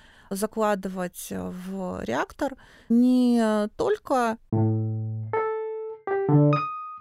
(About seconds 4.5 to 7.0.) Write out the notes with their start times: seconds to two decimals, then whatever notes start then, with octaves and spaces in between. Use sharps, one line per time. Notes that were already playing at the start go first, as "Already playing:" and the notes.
4.53 A2
5.33 A4
6.07 G4
6.29 D3
6.53 D#6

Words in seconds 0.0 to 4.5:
закладывать в реактор не только